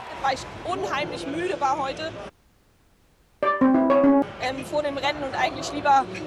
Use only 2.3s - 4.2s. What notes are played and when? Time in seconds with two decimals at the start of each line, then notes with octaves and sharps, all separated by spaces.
3.43 D5
3.61 C4
3.74 E4
3.90 C#5
4.04 C#4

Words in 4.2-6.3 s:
ähm, vor dem Rennen und eigentlich lieber